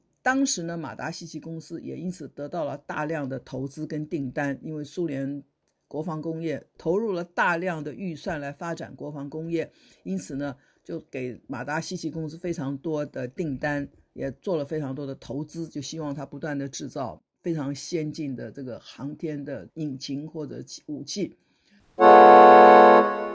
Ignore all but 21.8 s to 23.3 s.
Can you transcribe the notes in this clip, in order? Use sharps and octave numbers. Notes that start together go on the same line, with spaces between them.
G#3 B3 F4 A4 C#5 F#5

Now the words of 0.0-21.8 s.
当时呢，马达西奇公司也因此得到了大量的投资跟订单，因为苏联国防工业投入了大量的预算来发展国防工业，因此呢，就给马达西奇公司非常多的订单，也做了非常多的投资，就希望它不断的制造非常先进的这个航天的引擎或者武器。